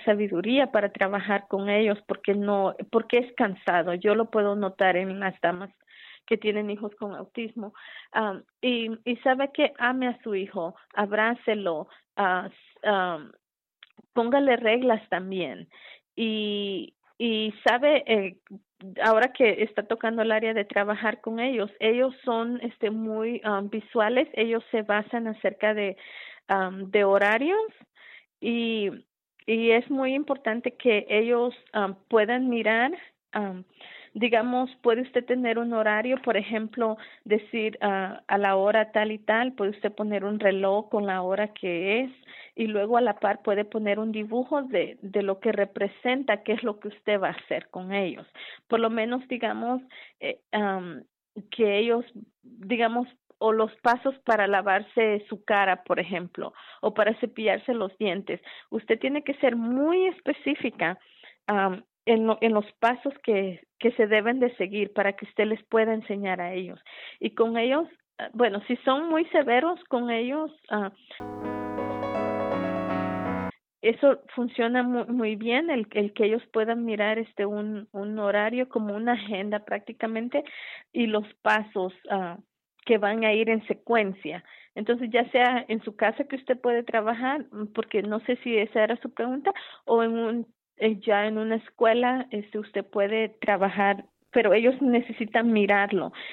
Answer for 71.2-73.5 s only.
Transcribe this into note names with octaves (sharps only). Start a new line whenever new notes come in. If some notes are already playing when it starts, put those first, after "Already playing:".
Already playing: G#2 G#3 B3 F#5
G#2 G#3 B3
G#2 G#3 B3 C#5
C#5
C#5
G#2 G#3 B3 E5
C#5
C#5
G#2 F#3 C#4 C#5
E5
E5
G#2 F#3 C#4 E5
F#2 F#3 B3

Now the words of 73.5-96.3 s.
eso funciona muy, muy bien, el, el, que ellos puedan mirar este un, un horario como una agenda prácticamente y los pasos uh, que van a ir en secuencia. Entonces, ya sea en su casa que usted puede trabajar, porque no sé si esa era su pregunta, o en un, eh, ya en una escuela, este, usted puede trabajar pero ellos necesitan mirarlo.